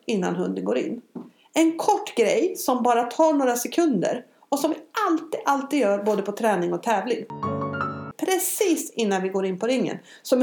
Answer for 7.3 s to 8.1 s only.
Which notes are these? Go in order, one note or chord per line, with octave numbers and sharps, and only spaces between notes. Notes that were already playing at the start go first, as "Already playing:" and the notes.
Already playing: D3 A3 A#5
G2 D3 A3 C#4 C#6
C#6
F6
E6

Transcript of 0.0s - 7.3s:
innan hunden går in. En kort grej som bara tar några sekunder och som vi alltid, alltid gör både på träning och tävling.